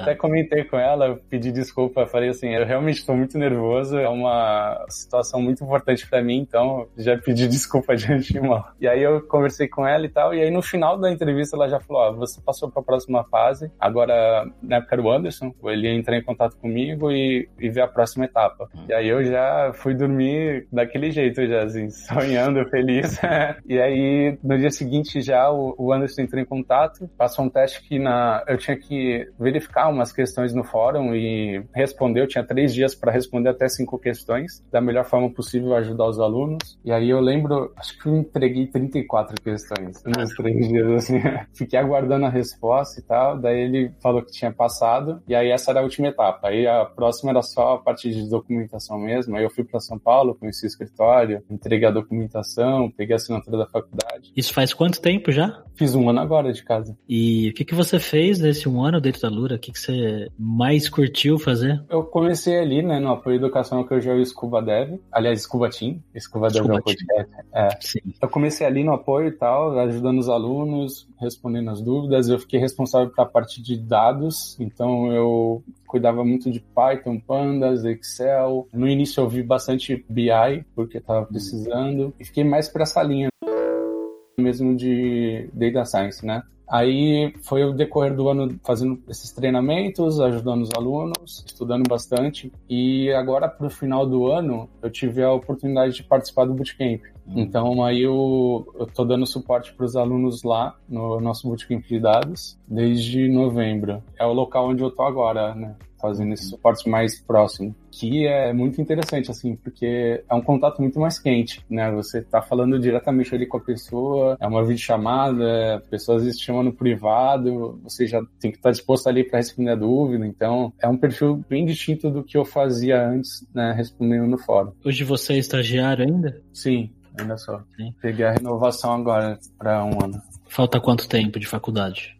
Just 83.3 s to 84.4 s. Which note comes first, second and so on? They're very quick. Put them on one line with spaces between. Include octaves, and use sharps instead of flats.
E4 A4 C#5 B4